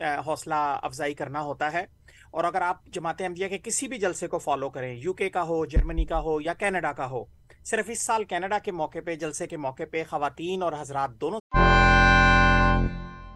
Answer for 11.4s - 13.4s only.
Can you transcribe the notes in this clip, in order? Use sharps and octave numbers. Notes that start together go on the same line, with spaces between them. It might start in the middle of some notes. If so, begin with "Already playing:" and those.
F1 D4 G5 C6